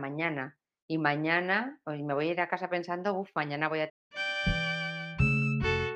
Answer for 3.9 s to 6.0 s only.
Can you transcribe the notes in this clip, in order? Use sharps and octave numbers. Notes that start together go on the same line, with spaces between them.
D5 G5
E3 E4
C#3 A3 E6
F1 F#4 A4